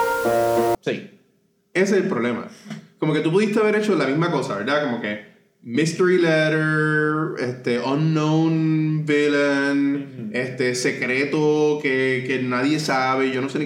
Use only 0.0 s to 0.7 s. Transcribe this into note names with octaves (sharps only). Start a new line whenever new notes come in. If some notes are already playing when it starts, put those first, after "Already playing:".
Already playing: A#4 C5
A#2
A#2